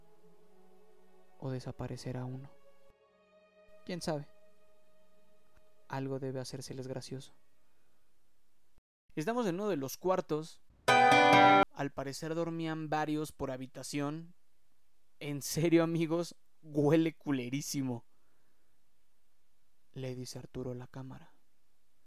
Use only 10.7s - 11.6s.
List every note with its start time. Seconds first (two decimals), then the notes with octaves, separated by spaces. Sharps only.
10.88 B3 G5
11.12 D4
11.33 G3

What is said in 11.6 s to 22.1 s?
Al parecer dormían varios por habitación. En serio, amigos, huele culerísimo. Le dice Arturo la cámara.